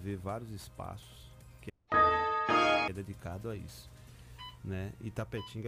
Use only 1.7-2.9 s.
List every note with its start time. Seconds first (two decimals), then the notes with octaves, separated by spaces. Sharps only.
1.92 A4 D#5 D#6 G#6 A#6
2.49 A#2 D#4 G#4 D#5 F5 G#5 C#6